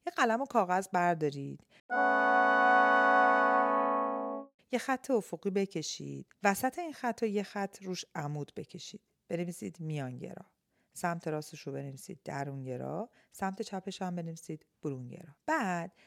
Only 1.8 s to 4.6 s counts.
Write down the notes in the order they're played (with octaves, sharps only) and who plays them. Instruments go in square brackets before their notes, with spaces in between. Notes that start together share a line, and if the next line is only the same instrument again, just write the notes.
[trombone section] A3 B3 C#4 [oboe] F#5